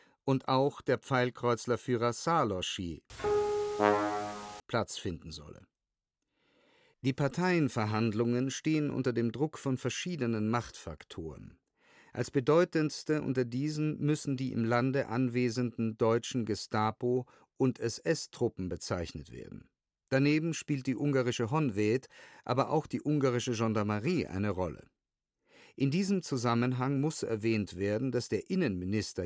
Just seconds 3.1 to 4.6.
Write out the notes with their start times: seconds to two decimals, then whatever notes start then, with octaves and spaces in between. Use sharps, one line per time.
3.24 G#4
3.79 G#2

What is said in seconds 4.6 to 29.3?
Platz finden solle. Die Parteienverhandlungen stehen unter dem Druck von verschiedenen Machtfaktoren. Als bedeutendste unter diesen müssen die im Lande anwesenden deutschen Gestapo und SS-Truppen bezeichnet werden. Daneben spielt die ungarische Honved, aber auch die ungarische Gendarmerie eine Rolle. In diesem Zusammenhang muss erwähnt werden, dass der Innenminister